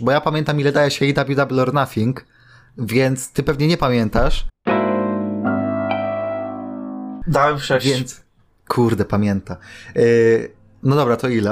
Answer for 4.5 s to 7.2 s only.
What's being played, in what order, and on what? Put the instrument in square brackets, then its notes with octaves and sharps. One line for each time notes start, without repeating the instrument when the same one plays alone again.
[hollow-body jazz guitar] G#2 F#4 G#5 [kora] A#3 D4 E4 [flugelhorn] C5
[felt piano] G#1 F6 [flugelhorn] E5
[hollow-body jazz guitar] G5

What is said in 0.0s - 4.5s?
Bo ja pamiętam ile daje się AW Double or Nothing, więc ty pewnie nie pamiętasz.